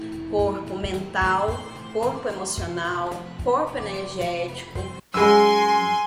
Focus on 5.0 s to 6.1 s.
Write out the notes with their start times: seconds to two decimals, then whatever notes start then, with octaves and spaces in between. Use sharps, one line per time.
5.14 F#2 G#3 G#5 C6 E6